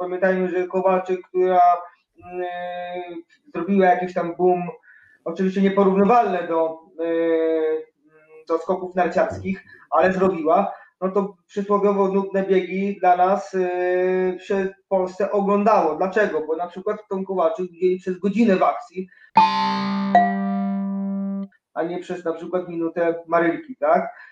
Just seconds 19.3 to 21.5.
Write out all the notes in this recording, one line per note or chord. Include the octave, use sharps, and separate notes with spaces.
G3 A5 C6
F5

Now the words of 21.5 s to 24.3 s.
a nie przez na przykład minutę Marylki, tak?